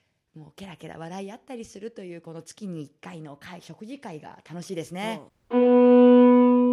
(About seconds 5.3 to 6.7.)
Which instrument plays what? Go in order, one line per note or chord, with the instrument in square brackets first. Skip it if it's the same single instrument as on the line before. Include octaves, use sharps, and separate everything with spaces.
[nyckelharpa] B3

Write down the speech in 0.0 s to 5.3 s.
もうケラケラ笑い合ったりするというこの月に1回の会食事会が楽しいですね。